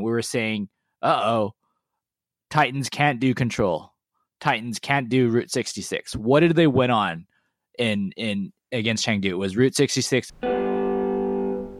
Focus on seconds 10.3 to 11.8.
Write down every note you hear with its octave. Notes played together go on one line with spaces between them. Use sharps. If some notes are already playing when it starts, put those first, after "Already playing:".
G3 B3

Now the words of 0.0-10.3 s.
We were saying, uh oh, Titans can't do control Titans can't do Route 66. What did they win on in in against Chengdu? It was Route 66.